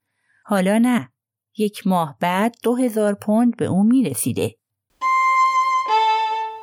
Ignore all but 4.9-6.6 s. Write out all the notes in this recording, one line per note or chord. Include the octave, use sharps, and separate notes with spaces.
C6
A4